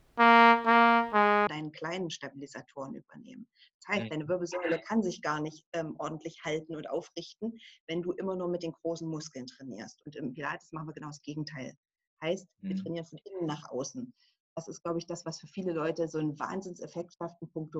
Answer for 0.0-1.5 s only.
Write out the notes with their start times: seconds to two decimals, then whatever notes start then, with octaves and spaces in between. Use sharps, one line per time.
0.19 A#3
0.66 A#3
1.13 G#3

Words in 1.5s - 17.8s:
deinen kleinen Stabilisatoren übernehmen. Das heißt, mhm. deine Wirbelsäule kann sich gar nicht ähm, ordentlich halten und aufrichten, wenn du immer nur mit den großen Muskeln trainierst. Und im Pilates machen wir genau das Gegenteil. Heißt, wir mhm. trainieren von innen nach außen. Das ist, glaube ich, das, was für viele Leute so einen Wahnsinnseffekt schafft, in puncto